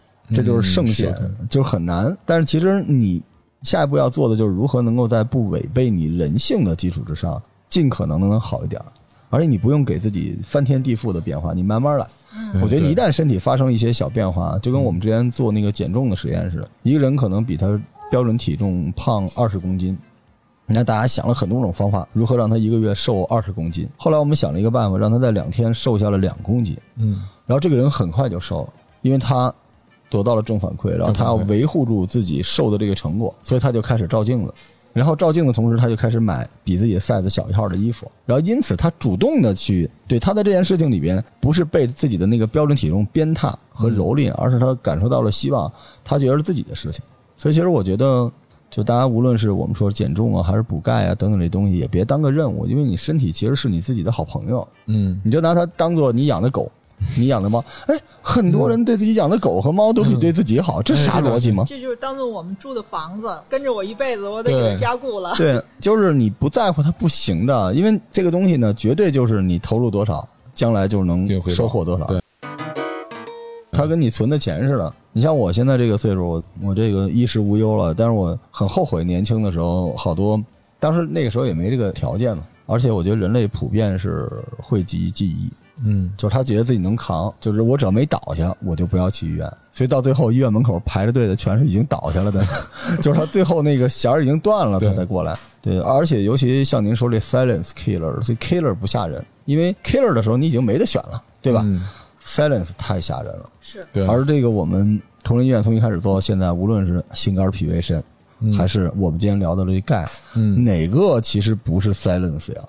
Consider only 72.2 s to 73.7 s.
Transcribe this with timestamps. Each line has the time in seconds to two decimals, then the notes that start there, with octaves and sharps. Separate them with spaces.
72.43 G2 D3 B3
72.58 B2 D#3 E3
72.75 D#4 E4 F#4 A#4 C#5
73.11 A2 A#3
73.27 A#4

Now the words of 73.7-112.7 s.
它跟你存的钱似的。你像我现在这个岁数，我我这个衣食无忧了，但是我很后悔年轻的时候好多，当时那个时候也没这个条件嘛。而且我觉得人类普遍是讳疾忌医，嗯就是他觉得自己能扛，就是我只要没倒下，我就不要去医院。所以到最后，医院门口排着队的全是已经倒下了的，就是他最后那个弦儿已经断了，他才过来。对，而且尤其像您说这 silence killer，所以 killer 不吓人，因为 killer 的时候你已经没得选了，对吧、嗯 s i l e n c e 太吓人了。是，对，而这个我们同仁医院从一开始做到现在，无论是心肝脾胃肾，嗯还是我们今天聊的这钙，嗯哪个其实不是 silence 呀？